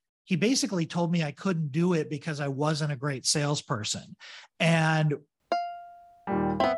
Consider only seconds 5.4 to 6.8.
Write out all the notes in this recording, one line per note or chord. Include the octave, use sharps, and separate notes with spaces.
F5
D#2 A#2 G3
B3 C4 E5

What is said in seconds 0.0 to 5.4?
he basically told me I couldn't do it because I wasn't a great salesperson. And